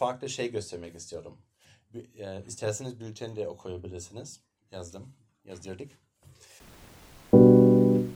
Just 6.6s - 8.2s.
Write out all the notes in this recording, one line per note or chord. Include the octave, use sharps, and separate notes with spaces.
B2 G3 D4 F#4 B4